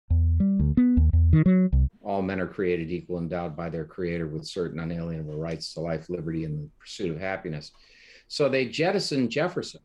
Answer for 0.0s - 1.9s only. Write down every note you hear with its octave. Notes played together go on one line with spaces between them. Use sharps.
E2
G3
D2
B3
D#2
E2
D#3
F#3
C2